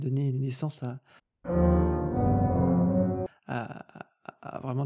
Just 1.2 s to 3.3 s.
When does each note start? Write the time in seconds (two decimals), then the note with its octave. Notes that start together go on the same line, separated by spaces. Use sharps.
1.45 D#2 D3 D#3 F3
2.11 F1 A#1 G2 C#3 B3
2.45 F2 G#2 C3
2.88 F#2 F#3